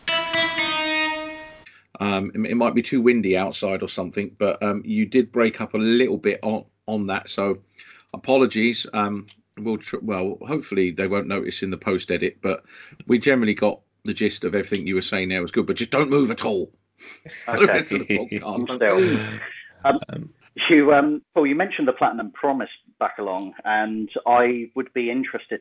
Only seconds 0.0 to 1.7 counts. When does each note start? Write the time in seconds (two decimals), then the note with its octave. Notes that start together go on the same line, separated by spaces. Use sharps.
0.09 E4
0.34 E4
0.59 D#4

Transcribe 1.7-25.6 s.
Um, it, it, might be too windy outside or something, but um, you did break up a little bit on on that. So apologies. Um, we'll tr- well, hopefully they won't notice in the post edit, but we generally got the gist of everything you were saying there was good. But just don't move at all. Okay. um, um, you, um, Paul, you mentioned the Platinum Promise back along, and I would be interested